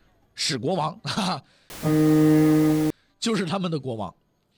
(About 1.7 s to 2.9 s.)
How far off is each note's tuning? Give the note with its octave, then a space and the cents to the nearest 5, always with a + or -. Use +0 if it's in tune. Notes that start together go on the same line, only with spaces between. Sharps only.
D#3 -15 C4 +0